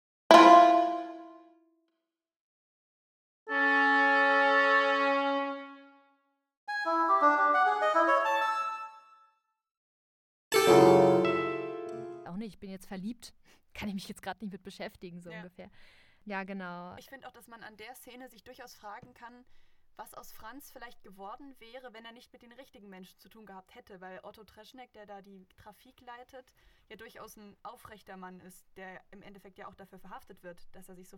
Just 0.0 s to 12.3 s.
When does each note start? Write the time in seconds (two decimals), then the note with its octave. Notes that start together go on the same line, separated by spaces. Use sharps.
0.31 E4 F4
3.49 C#4 A4
6.68 G#5
6.85 E4
7.09 G4
7.22 D4
7.38 G4
7.54 F#5
7.66 G#4
7.82 D#5
7.94 E4
8.08 C#5
8.25 A5
8.41 E6
10.52 G4 A4 A5
10.67 F#2 C#3 E4 F4 G#4
11.25 E5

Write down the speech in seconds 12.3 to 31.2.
auch nicht, ich bin jetzt verliebt, kann ich mich jetzt gerade nicht mit beschäftigen, so ja. ungefähr. Ja, genau. Ich finde auch, dass man an der Szene sich durchaus fragen kann, was aus Franz vielleicht geworden wäre, wenn er nicht mit den richtigen Menschen zu tun gehabt hätte, weil Otto Treschneck, der da die Trafik leitet, ja durchaus ein aufrechter Mann ist, der im Endeffekt ja auch dafür verhaftet wird, dass er sich so